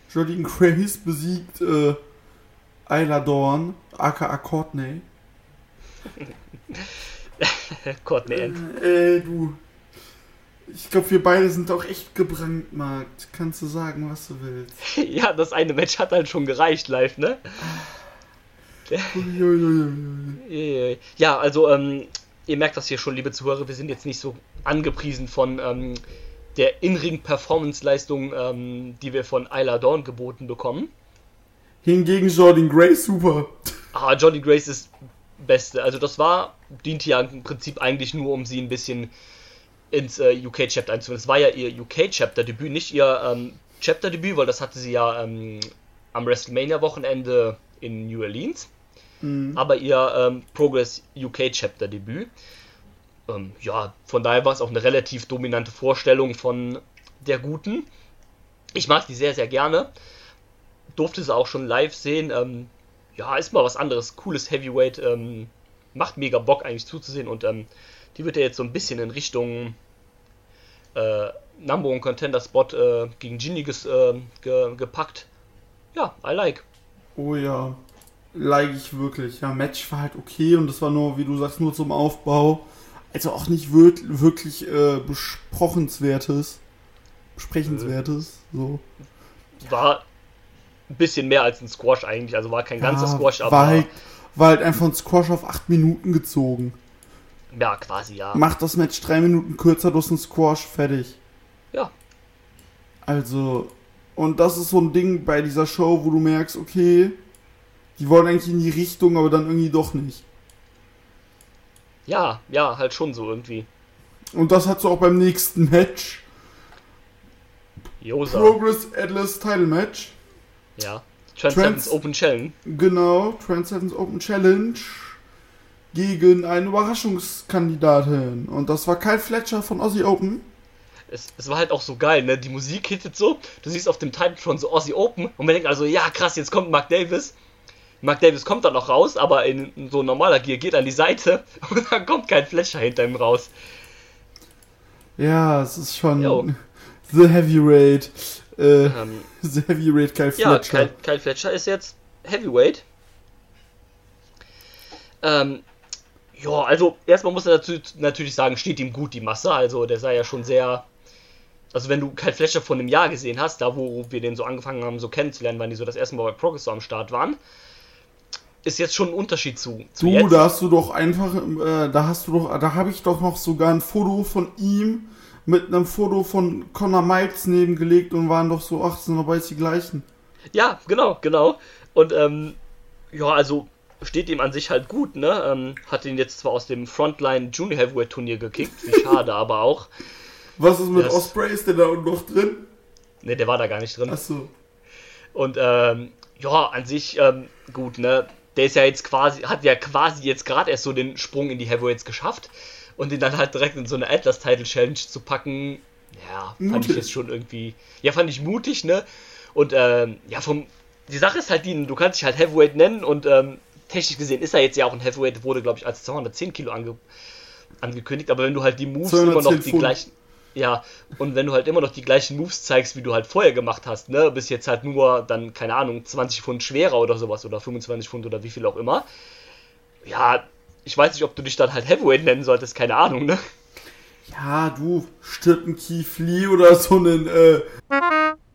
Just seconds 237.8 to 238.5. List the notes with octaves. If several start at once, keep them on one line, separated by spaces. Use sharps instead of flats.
C#4
F4
D#4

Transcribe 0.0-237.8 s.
Jolene Grace besiegt äh, Ayla Dawn, aka Courtney. Courtney End. Äh, du. Ich glaube, wir beide sind auch echt gebrandmarkt. Kannst du sagen, was du willst. Ja, das eine Match hat halt schon gereicht live, ne? Uiuiui. Ja, also, ähm, ihr merkt das hier schon, liebe Zuhörer, wir sind jetzt nicht so angepriesen von ähm, der In-Ring-Performance-Leistung, ähm, die wir von Isla Dawn geboten bekommen. Hingegen Jordan Grace super. Ah, Johnny Grace ist Beste. Also das war, diente ja im Prinzip eigentlich nur, um sie ein bisschen ins äh, UK-Chapter einzuführen. Es war ja ihr UK-Chapter-Debüt, nicht ihr ähm, Chapter-Debüt, weil das hatte sie ja ähm, am WrestleMania-Wochenende in New Orleans. Aber ihr ähm, Progress UK-Chapter-Debüt. Ähm, ja, von daher war es auch eine relativ dominante Vorstellung von der Guten. Ich mag die sehr, sehr gerne. Durfte sie auch schon live sehen. Ähm, ja, ist mal was anderes. Cooles Heavyweight. Ähm, macht mega Bock eigentlich zuzusehen. Und ähm, die wird ja jetzt so ein bisschen in Richtung äh, Number One Contender Spot äh, gegen Ginny ges, äh, ge, gepackt. Ja, I like. Oh ja. Like ich wirklich. Ja, Match war halt okay und das war nur, wie du sagst, nur zum Aufbau. Also auch nicht wir wirklich äh, besprochenswertes. Besprechenswertes. So. War ein bisschen mehr als ein Squash eigentlich. Also war kein ganzer Ja, Squash, aber war halt, war halt einfach ein Squash auf 8 Minuten gezogen. ja, quasi ja. Macht das Match 3 Minuten kürzer, du hast einen Squash, fertig. Ja, Also, und das ist so ein Ding bei dieser Show, wo du merkst, okay, die wollen eigentlich in die Richtung, aber dann irgendwie doch nicht. ja, ja, halt schon so irgendwie. Und das hat so auch beim nächsten Match. Josa. Progress Atlas Title Match. Ja. Trans Trans- Open Challenge. Genau, Transcendence Open Challenge gegen eine Überraschungskandidatin. Und das war Kyle Fletcher von Aussie Open. Es, es war halt auch so geil, ne? Die Musik hittet so. Du siehst auf dem Titletron so Aussie Open und man denkt also, ja krass, jetzt kommt Mark Davis. Mark Davis kommt dann noch raus, aber in, so normaler Gear geht an die Seite und dann kommt kein Flasher hinter ihm raus. Ja, es ist schon Jo. The Heavyweight. Äh, Ähm, The Heavyweight Kyle ja, Fletcher. Kyle, Kyle Fletcher ist jetzt Heavyweight. Ähm, ja, also erstmal muss er dazu natürlich sagen, steht ihm gut die Masse. Also der sei ja schon sehr. Also wenn du Kyle Fletcher vor einem Jahr gesehen hast, da wo wir den so angefangen haben, so kennenzulernen, wann die so das erste Mal bei Progress so am Start waren, ist jetzt schon ein Unterschied zu, zu Du, jetzt. da hast du doch einfach, äh, da hast du doch, da habe ich doch noch sogar ein Foto von ihm mit einem Foto von Connor Miles nebengelegt und waren doch so, ach, sind doch beides die gleichen. Ja, genau, genau. Und ähm, ja, also steht ihm an sich halt gut, ne? Ähm, hat ihn jetzt zwar aus dem Frontline Junior Heavyweight Turnier gekickt, wie schade, aber auch. Was ist mit Das- Osprey? Ist der da noch drin? Ne, der war da gar nicht drin. Achso. Und ähm, ja, an sich ähm, gut, ne? Der ist ja jetzt quasi, hat ja quasi jetzt gerade erst so den Sprung in die Heavyweights geschafft und ihn dann halt direkt in so eine Atlas Title Challenge zu packen, ja, fand Mutig. ich jetzt schon irgendwie, ja, fand ich mutig, ne? Und ähm, ja, vom, die Sache ist halt die, du kannst dich halt Heavyweight nennen und ähm, technisch gesehen ist er jetzt ja auch ein Heavyweight, wurde glaube ich als 210 Kilo ange, angekündigt, aber wenn du halt die Moves immer noch 210 die Pfund. gleichen, ja, und wenn du halt immer noch die gleichen Moves zeigst, wie du halt vorher gemacht hast, ne, bist jetzt halt nur dann, keine Ahnung, 20 Pfund schwerer oder sowas oder 25 Pfund oder wie viel auch immer. Ja, ich weiß nicht, ob du dich dann halt Heavyweight nennen solltest, keine Ahnung, ne? Ja, du, stirbt ein Keith Lee oder so einen, äh,